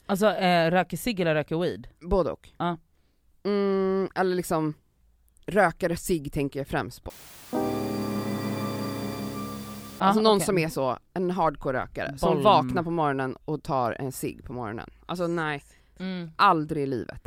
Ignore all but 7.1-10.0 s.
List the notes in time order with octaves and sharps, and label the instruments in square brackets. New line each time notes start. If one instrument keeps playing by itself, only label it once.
[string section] C#2 D6 [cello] A2 G#3 [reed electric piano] B3 D#4 G4